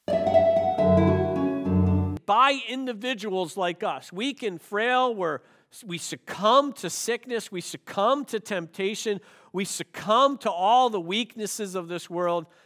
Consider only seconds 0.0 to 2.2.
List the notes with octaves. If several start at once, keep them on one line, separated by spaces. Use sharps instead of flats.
D5
E5
F#5
E5
F#5
F#2 D3 E5
E4
F#4
C#4
F#2 D3 D4
D4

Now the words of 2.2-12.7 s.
by individuals like us, weak and frail, where we succumb to sickness, we succumb to temptation, we succumb to all the weaknesses of this world,